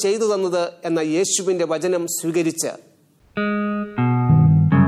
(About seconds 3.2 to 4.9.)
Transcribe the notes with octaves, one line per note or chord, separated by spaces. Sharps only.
G#3
B2
G2 D#3
C2 F#2 C#3 G3